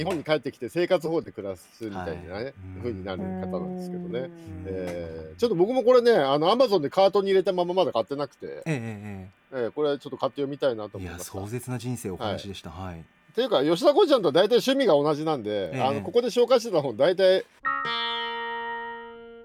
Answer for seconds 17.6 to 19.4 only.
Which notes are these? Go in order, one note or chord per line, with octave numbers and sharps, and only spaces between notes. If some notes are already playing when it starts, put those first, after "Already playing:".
C#4 D#6 E6 A#6
A#3 A#5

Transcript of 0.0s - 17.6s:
日本に帰ってきて生活保護で暮らすみたいなね、はい。風になる方なんですけどね。うん。えーちょっと僕もこれね、あの、アマゾンでカートに入れたまままだ買ってなくて、ええええーこれちょっと買って読みたいなと思いました。壮絶な人生お話でした。はい。っていうか、吉田浩ちゃんと大体趣味が同じなんで、ええ。あのここで紹介してた本、大体